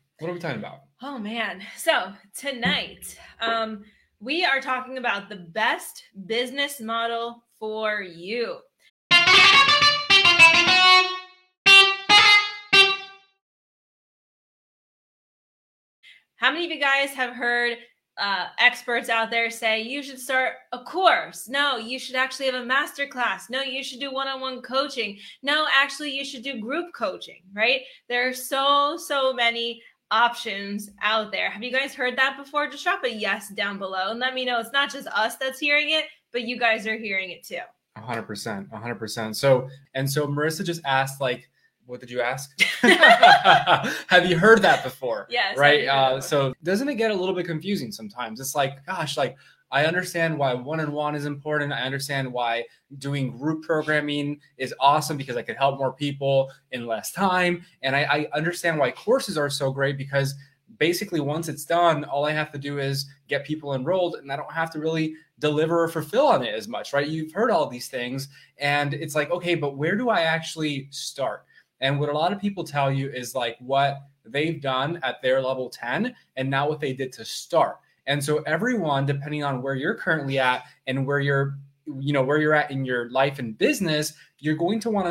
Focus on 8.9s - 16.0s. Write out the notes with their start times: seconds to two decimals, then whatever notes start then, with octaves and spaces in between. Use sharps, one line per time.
9.12 F4
9.27 F#4
9.33 G4
9.38 F#4
9.44 G4
9.54 C#5
9.69 D5
9.82 D5
10.11 G4
10.25 F4
10.39 E4
10.54 F4
10.68 F#4
11.67 G4
12.10 G#4
12.18 A4
12.25 G#4
12.73 G4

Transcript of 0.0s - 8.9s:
What are we talking about? Oh man. So tonight, um, we are talking about the best business model for you.